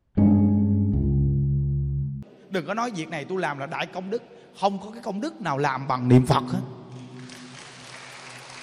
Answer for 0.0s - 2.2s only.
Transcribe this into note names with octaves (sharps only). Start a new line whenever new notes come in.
G2 G#3 C#4 D4
C#2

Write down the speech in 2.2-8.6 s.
Đừng có nói việc này tôi làm là đại công đức. Không có cái công đức nào làm bằng niệm phật hết.